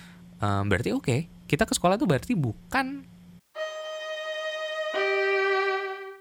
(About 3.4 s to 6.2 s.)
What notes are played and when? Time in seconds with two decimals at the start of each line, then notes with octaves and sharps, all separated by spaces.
3.56 D#5
4.94 G4